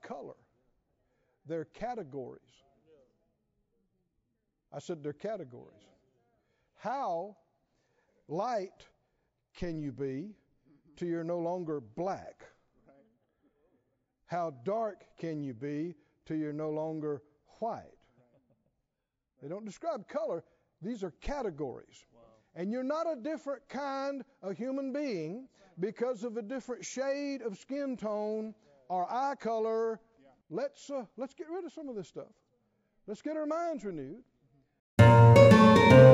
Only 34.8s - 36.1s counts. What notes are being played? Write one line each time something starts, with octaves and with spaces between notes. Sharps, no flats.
A#2
C#5
A3
A#4
C3